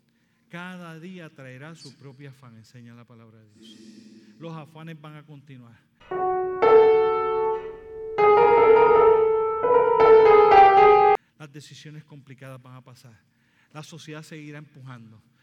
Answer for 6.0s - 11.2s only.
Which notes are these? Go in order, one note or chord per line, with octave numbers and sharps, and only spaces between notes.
F#4
A4
G#4
A#4
A4
A#4
G#4
A4
B4
A#4
A4
G#4
G4
G#4